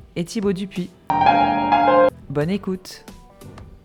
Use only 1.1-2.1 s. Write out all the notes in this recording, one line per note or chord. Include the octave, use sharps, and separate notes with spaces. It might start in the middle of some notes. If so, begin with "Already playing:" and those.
Already playing: F1 E2 G5 A#5
G5
F5 G#5
F5 G#5
C5